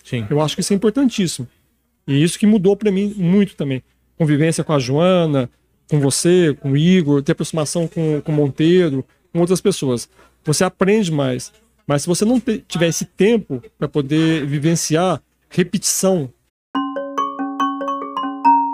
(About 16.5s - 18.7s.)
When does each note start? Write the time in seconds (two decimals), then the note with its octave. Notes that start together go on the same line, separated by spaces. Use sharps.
16.75 C#4 C6
16.96 C#5
17.18 G#4 C#6
17.39 C#4
17.60 C#4 C#6
17.81 C#5
17.88 C#6
18.02 G#4
18.17 C6
18.23 C#4
18.45 C#4 A#5